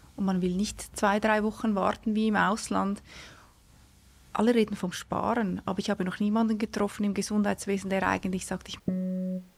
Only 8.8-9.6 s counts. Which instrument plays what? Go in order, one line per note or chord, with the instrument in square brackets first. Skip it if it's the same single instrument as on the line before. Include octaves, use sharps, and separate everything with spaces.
[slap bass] F#3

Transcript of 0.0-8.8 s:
Und man will nicht zwei, drei Wochen warten wie im Ausland alle reden vom Sparen, aber ich habe noch niemanden getroffen im Gesundheitswesen, der eigentlich sagt, ich